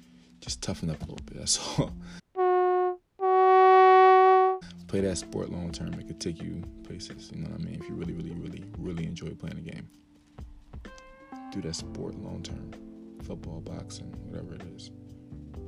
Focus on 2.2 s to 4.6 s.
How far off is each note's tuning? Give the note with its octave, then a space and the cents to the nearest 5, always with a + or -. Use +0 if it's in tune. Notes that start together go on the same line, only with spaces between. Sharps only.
F#4 -30
F#4 +25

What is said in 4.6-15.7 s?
Play that sport long term. It could take you places. You know what I mean? If you really, really, really, really enjoy playing the game, do that sport long term. Football, boxing, whatever it is.